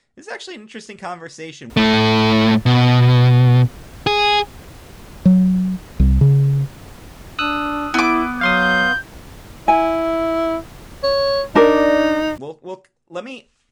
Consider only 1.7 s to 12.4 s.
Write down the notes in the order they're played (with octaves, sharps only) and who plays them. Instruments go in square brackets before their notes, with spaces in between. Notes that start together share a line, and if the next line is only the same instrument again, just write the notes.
[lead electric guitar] A2 A3
B2
G#4
[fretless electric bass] F#3
C2
C#3
[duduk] D4 [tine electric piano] D#6 E6 F#6
[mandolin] B3 D6 [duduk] E4
[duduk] F#3 [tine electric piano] F5 C6 D#6 [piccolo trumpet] G6
[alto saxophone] E4 [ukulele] G#5
[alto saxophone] C#5
[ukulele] D4 A#4 D5 [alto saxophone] D#4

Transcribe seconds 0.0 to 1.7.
this is actually an interesting conversation.